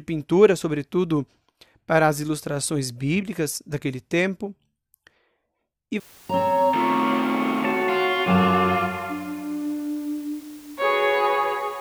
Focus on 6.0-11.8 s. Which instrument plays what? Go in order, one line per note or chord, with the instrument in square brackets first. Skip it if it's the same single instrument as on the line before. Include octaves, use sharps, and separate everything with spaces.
[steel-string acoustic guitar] C4 A#5 [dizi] C#5
[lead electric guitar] D#3 A3 [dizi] F4
[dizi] F#4 [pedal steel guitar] C#5 A5
[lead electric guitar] F4
[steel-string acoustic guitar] F#2 G#5 A5 [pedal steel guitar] F#3 [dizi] D6
[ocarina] D4
[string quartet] F#4 G#4 B4 C#5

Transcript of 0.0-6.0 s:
pintura, sobretudo para as ilustrações bíblicas daquele tempo, e